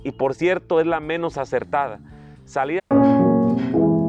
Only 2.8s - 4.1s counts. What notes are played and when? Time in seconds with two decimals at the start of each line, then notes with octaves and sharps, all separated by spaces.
2.91 A#2 C#4
3.19 F#3 A#3
3.45 C3
3.73 E3 G#3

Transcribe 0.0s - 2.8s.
y por cierto es la menos acertada. Salir